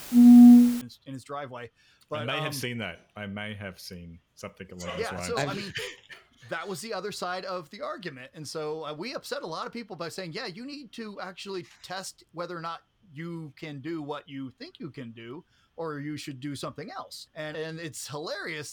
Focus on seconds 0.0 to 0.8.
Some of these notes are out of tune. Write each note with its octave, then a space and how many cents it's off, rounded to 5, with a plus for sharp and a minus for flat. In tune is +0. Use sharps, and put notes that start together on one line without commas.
B3 -35